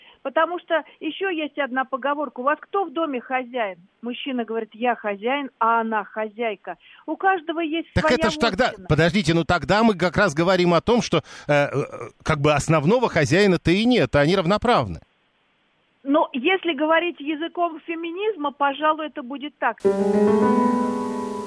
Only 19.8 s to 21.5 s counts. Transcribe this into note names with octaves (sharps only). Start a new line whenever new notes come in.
G3
G#3
G#3
A3
B3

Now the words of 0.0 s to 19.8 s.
Потому что еще есть одна поговорка. У вас кто в доме хозяин? Мужчина говорит, я хозяин, а она хозяйка. У каждого есть так своя это ж тогда, подождите, ну тогда мы как раз говорим о том, что э, э, как бы основного хозяина-то и нет, а они равноправны. Ну, если говорить языком феминизма, пожалуй, это будет так.